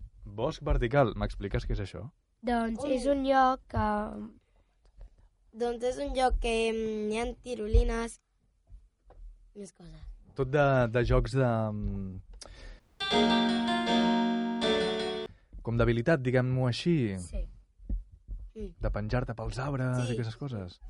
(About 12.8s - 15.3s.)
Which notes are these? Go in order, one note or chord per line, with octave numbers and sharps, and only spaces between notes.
G4
F#3 A#3 D#4 G#4
G4
F#4
F4
F#3 A#3 D#4
F#3 A3 D4 F#4
F#4
F#4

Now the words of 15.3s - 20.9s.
com d'habilitat, diguem-ho així. Sí. Mm. De penjar-te pels arbres Sí. i aquestes coses.